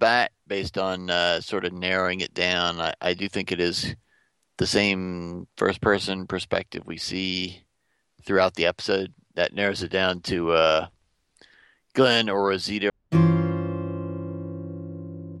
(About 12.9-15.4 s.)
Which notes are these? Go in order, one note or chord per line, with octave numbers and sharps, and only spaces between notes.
G2 E3 C#4 F4 A#4 C5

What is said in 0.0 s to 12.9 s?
bat based on uh, sort of narrowing it down. I, I do think it is the same first person perspective we see throughout the episode. That narrows it down to uh, Glenn or Rosita